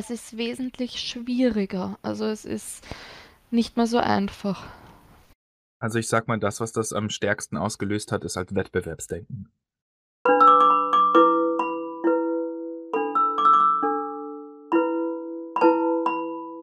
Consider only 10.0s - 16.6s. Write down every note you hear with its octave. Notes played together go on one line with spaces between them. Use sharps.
D4 B4 B5
E6
D6
D6
B5
D6
E4 B4 D6
B5
E4 B4
D4 A4 B5
E6
D6
E6
D6
E6
D4 A4
E4 B4 B5
B5
E4 B4 A5
B5